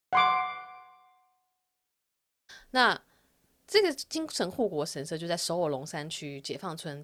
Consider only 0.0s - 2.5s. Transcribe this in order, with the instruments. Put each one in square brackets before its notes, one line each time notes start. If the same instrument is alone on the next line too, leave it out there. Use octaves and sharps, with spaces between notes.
[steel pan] F#5 C6 D6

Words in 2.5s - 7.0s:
那这个金城护国神社就在首尔龙山区解放村。